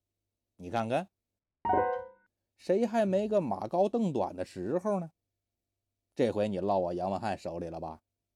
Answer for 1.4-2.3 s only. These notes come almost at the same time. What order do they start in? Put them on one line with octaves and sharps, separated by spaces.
A#5 F#5 C5 B4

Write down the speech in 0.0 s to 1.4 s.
你看看，